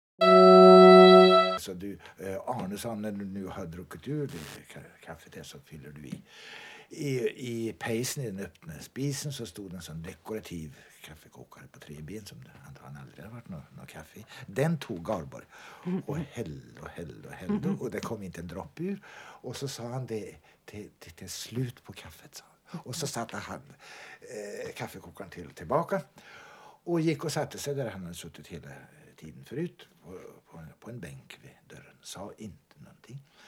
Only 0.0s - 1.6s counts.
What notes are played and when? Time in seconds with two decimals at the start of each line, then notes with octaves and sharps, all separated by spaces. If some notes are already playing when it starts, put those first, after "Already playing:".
0.21 F#3 E5